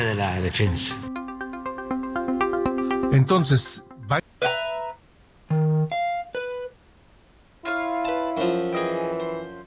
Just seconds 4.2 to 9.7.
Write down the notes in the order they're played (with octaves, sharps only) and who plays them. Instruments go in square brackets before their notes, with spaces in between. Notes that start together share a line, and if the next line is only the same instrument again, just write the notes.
[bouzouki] B4 E5 G5 A#5
[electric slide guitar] D#3
F5
B4
[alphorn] E4 [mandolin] F4 C#5 F5
[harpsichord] B4 A5
F#2 F3
[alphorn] E3 [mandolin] G#4 D#5 G5
[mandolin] C5